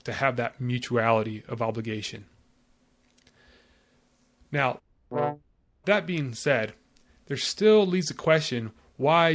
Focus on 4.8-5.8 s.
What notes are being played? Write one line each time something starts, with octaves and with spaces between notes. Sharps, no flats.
B2 D3